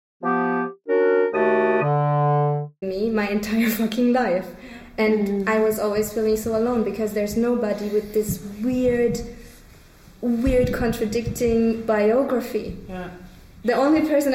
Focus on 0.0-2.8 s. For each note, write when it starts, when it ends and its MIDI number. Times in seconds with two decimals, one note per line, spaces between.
0.23 0.63 53
0.23 0.63 59
0.23 0.63 67
0.88 1.26 61
0.88 1.26 62
0.88 1.26 66
0.88 1.26 70
1.33 1.78 39
1.33 1.78 57
1.33 1.78 66
1.33 1.78 67
1.33 1.78 81
1.33 1.78 87
1.82 2.61 50